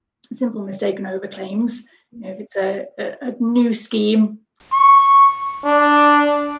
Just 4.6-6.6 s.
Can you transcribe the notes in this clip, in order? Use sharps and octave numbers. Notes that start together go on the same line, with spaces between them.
C#6
D4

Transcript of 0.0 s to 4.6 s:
simple mistaken overclaims. You know, if it's a, a, a new scheme